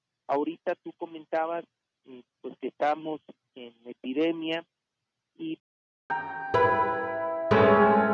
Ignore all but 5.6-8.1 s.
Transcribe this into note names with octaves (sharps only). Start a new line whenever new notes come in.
G5 A#5
E4 B4
G#3 A3 C4 C#4 B4